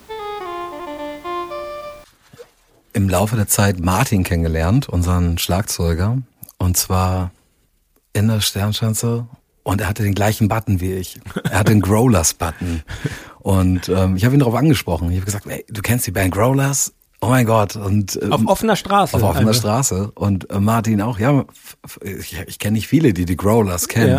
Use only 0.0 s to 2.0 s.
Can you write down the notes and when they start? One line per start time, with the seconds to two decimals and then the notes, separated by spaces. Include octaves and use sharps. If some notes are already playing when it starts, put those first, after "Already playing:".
0.09 A4
0.19 G#4
0.40 F#4
0.46 F4
0.72 D4
0.79 F4
0.87 D4
0.98 D4
1.24 F4
1.51 D5
1.82 D5